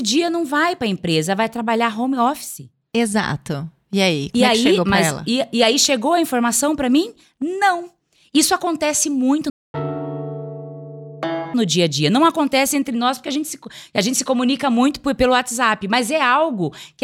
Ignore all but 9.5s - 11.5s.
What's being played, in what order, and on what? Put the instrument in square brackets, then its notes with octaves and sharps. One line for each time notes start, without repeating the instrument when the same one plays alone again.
[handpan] D3 C#4 F#4 [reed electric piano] A4 A#4 E5
[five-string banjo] E3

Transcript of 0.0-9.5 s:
dia não vai para a empresa, vai trabalhar home office. Exato. E aí? Como E é que aí, chegou pra mas, ela? e, e aí chegou a informação para mim? Não. Isso acontece muito